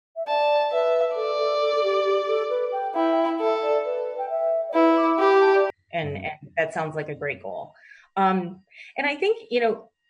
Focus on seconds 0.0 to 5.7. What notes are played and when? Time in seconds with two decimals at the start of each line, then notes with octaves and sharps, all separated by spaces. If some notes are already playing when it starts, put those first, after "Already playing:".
0.16 E5
0.27 D5 A5
0.71 B4 E5
1.16 A4 D5
1.39 A4
1.61 A4
1.76 A4
1.84 G4
2.05 G4
2.27 A4
2.50 B4
2.72 G5
2.95 E4 G5
3.39 A4 E5
3.63 D5
3.85 B4
4.18 G5
4.30 E5
4.69 D5
4.74 E4 B4
4.97 D6
5.18 G4 B5
5.41 A5
5.55 D5